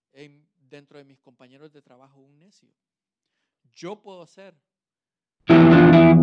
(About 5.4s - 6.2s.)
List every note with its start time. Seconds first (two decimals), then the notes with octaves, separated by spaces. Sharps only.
5.49 F2 E3 B3 E4 G4
5.71 D4 F4
5.93 E4